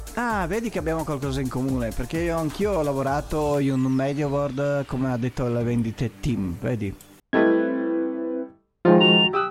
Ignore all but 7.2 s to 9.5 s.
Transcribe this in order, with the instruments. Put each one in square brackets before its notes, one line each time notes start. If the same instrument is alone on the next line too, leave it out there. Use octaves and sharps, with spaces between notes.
[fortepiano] G3 A3 D#5 [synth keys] C4 E4 B4 [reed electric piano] G#6
[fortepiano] D#3 D#4 F4 [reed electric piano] F3 G#3
[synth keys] F#4 A#5 [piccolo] F7
[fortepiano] G4 D#6 F#6 [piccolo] E6